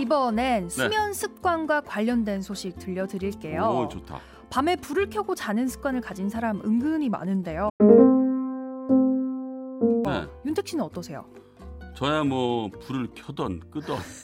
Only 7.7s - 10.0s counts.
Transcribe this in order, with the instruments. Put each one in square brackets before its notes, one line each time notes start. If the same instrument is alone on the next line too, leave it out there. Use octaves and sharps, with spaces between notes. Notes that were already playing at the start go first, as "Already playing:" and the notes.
[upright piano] G#3
A#3
C4
C4
A#3